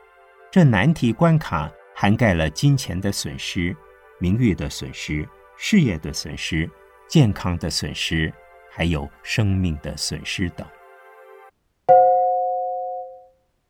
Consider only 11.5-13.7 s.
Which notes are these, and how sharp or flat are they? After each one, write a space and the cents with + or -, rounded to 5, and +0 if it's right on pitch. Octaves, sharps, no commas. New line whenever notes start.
C5 +0 F#5 -30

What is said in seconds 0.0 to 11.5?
这难题关卡涵盖了金钱的损失、名誉的损失、事业的损失、健康的损失，还有生命的损失等。